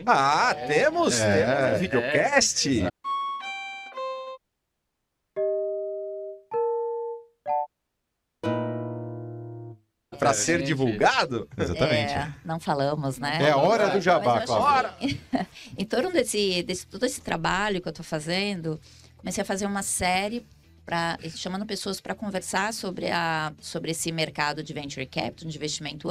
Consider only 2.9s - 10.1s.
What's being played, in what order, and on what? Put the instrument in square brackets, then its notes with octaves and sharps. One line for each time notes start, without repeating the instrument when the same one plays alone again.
[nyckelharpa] C#6
G5
C5
[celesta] G4 D#5
A#4 A5
D5 F#5 A5
[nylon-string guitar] A#2 D#4 E4 B4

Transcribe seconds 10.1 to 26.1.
para ser divulgado. Exatamente. É, não falamos, né? É a hora do jabá, Cláudia. que, em torno desse, desse todo esse trabalho que eu estou fazendo, comecei a fazer uma série para chamando pessoas para conversar sobre, a, sobre esse mercado de venture capital, de investimento